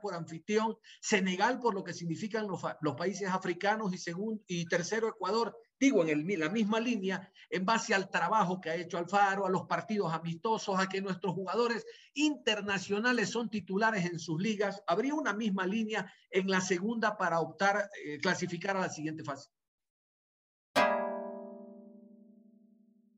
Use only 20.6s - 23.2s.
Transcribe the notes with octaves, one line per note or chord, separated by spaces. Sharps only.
G3 G#3 A#3 E4 G4 G#4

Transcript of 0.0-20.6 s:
por anfitrión, Senegal por lo que significan los, los países africanos y, segundo, y tercero Ecuador digo, en el, la misma línea, en base al trabajo que ha hecho Alfaro, a los partidos amistosos, a que nuestros jugadores internacionales son titulares en sus ligas, habría una misma línea en la segunda para optar, eh, clasificar a la siguiente fase.